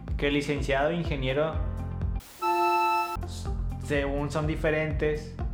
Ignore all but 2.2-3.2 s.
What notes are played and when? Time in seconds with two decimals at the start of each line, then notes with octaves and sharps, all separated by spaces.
2.42 F4 A5 E6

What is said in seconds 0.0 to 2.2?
que el licenciado ingeniero,